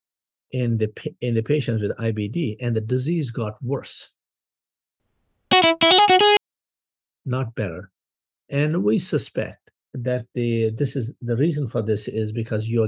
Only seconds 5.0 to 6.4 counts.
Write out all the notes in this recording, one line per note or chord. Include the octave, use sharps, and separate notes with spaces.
F#4
E4
E4
F#4
G#4
F#4
G#4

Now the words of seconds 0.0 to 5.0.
in the, in the patients with IBD, and the disease got worse,